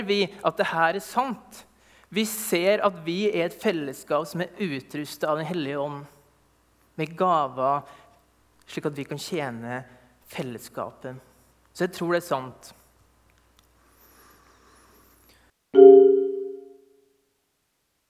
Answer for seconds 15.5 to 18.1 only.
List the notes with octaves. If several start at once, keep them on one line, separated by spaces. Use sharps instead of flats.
C#4 G4 G#4 F5